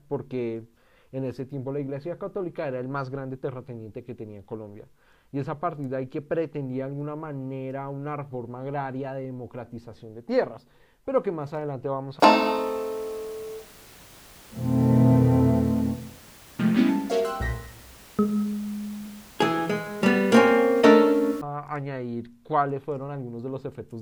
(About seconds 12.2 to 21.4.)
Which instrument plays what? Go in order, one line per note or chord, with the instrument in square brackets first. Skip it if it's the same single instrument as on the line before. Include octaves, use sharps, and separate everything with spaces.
[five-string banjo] A3 C4 D#4
[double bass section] F2 B2 D#3 E3 A3 C4
[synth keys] C3 D#3 F3 G#3 A3
G3 G#3 B3 C#4 E4
A5
F#4 G4 A#4 C#5 E5 F5
G5 C6 E6 F#6
B1 A#2 G6 A#6 B6
[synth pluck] G#3
[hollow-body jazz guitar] E3 G#4
G#3
G3 B3
A#3 C4 C#4
A3 C#4 D4 A4 A#4 D#5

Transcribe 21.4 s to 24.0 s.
a añadir cuáles fueron algunos de los efectos